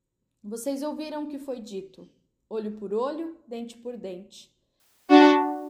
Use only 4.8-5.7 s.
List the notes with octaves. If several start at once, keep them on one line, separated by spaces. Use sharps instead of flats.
D4 F#4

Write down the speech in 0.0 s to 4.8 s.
Vocês ouviram o que foi dito olho por olho, dente por dente.